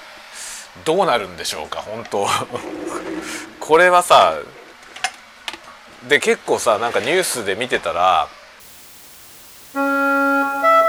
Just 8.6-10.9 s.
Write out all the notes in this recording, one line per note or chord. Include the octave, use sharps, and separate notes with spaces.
C#4
E5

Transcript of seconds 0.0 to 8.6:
どうなるんでしょうか本当。これはさで結構さなんかニュースで見てたら